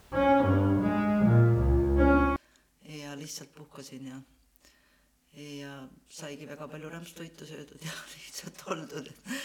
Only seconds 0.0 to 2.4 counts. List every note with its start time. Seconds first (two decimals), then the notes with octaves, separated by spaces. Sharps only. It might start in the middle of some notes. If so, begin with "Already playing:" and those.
0.13 C#4
0.45 G2
0.80 G#3
1.25 A#2
1.57 C#2
1.97 C#4